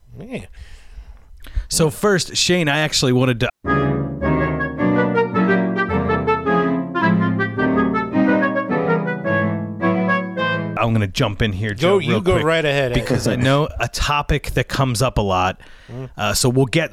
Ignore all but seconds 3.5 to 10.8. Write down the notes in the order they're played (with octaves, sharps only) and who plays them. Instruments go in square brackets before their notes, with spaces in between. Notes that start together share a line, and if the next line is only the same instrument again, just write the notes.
[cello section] D2 C#3 E3 G3 [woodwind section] G#4
[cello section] D2 C3 D#3 [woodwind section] C#5
[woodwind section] C#5
C#5
[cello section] B2 F#3 A#3 D4 [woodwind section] C#5
[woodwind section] B4
A#4
[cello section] A#2 F#3 A#3 C#4 E4 [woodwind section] A4
[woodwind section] G4
G4
[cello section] E2 C3 E3 G3 A#3 [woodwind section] A4
[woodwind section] A4
A4
[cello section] C#3 F3 A3 C4 E4 [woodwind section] G#4
[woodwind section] F4
[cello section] A2 F3 G#3 C4 [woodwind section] E4
[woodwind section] F4
G4
[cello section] D2 C3 D#3 F#3 A3 [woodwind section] G4
[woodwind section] G#4
A4
[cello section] A#2 G3 C4 D#4
[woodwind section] B4
C#5
C#5
[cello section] C#3 E3 G3 B3 [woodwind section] A4
[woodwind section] A#4
B4
[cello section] G#2 E3 A3 [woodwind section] C#5
[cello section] A2 F#3 B3 E4 [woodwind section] C#5
[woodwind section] C#5
[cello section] A2 E3 G#3 [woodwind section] C5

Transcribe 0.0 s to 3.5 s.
Yeah. So first, Shane, I actually wanted to.